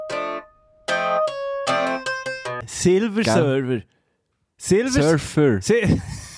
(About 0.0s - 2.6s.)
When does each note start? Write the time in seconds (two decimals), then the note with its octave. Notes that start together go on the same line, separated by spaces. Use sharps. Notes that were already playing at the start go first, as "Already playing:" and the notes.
Already playing: D#5
0.10 F3 A3 D4
0.88 F3 A3 C4 D#5
1.27 C#5
1.67 F3 A3 C4 D5
1.87 C5
2.06 C5
2.26 C5
2.45 B2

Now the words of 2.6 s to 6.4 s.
Silver Gell? Server. Silver Surfer, Si